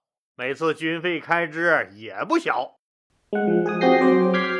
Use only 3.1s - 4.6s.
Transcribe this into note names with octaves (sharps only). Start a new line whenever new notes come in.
G#3 F#5
F3
G#4 G#5 D#6
C4 F#4 G4 G6 A#6 C7
F#3 C5 D6
D6 F6 G6 G#6 B6 C7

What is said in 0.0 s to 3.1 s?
每次军费开支也不小，